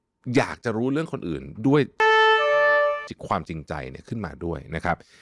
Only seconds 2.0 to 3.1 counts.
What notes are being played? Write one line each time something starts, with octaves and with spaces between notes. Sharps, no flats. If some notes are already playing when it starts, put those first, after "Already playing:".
Already playing: A4
D5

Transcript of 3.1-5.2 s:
ความจริงใจเนี่ยขึ้นมาด้วยนะครับ